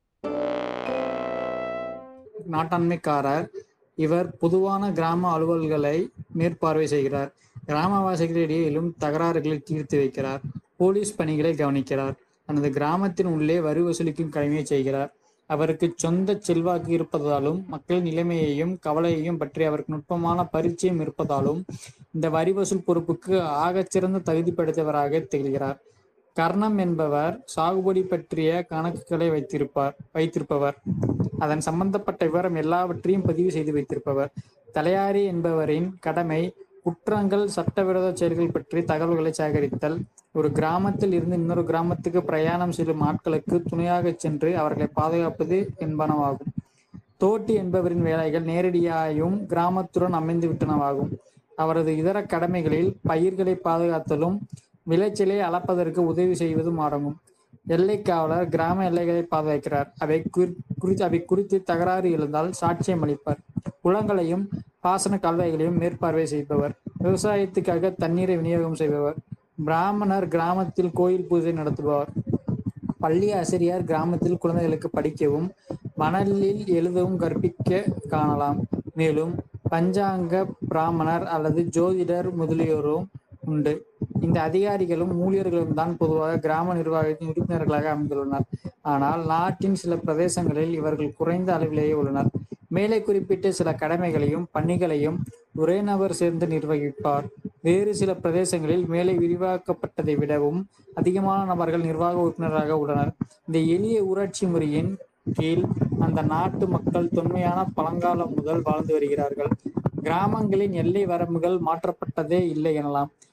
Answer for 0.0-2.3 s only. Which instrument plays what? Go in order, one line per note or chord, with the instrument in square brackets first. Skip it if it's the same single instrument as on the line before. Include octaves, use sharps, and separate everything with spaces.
[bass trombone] B1 [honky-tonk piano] D4 [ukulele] A4 D5
[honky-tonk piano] C4 C5 D#7 [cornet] E5